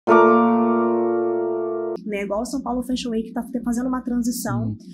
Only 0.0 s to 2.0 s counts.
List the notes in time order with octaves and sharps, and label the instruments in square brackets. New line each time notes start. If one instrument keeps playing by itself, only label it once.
[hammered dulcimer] A#2 A3 A#4 D6